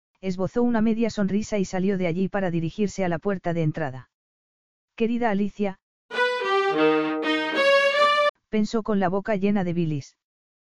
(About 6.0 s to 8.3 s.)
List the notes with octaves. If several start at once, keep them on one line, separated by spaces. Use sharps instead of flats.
B4
G4
D#3
D#4
C#5
D5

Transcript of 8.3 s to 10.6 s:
pensó con la boca llena de bilis.